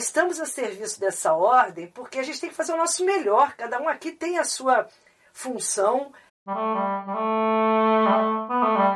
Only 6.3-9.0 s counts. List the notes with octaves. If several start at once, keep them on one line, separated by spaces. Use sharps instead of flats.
G3
A3
G3
G3
A3
G3
A3
B3
A3
G3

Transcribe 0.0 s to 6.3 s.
estamos a serviço dessa ordem porque a gente tem que fazer o nosso melhor. Cada um aqui tem a sua função,